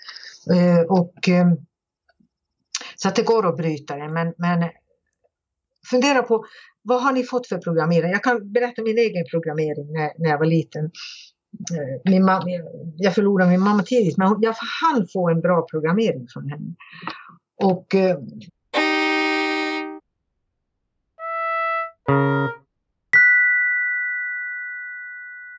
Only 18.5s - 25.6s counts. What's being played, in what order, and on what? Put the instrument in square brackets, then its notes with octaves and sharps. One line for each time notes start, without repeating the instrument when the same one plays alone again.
[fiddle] D#4 G4
[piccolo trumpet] E5
[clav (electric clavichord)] C#3 [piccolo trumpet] A#4
[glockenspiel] F#6 B6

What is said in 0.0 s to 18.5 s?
Eh, och, eh, så att det går att bryta det, men, men eh, fundera på vad har ni fått för programmering? Jag kan berätta min egen programmering när, när jag var liten. Eh, Min mamma, jag förlorade min mamma tidigt, men jag hann få en bra programmering från henne. Och eh,